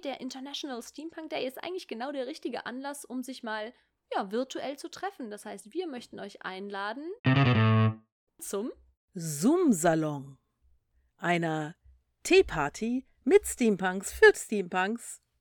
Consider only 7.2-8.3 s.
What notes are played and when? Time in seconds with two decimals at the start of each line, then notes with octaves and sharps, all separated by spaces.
7.26 C3
7.36 C#3
7.45 B2
7.55 A2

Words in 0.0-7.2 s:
der International Steampunk Day, ist eigentlich genau der richtige Anlass, um sich mal ja, virtuell zu treffen. Das heißt, wir möchten euch einladen